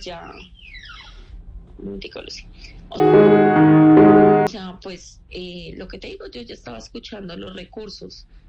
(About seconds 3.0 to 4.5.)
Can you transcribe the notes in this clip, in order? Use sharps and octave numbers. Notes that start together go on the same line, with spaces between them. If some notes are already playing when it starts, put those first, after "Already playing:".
Already playing: D#3 F#4 G#4
G#3
D#3
G#3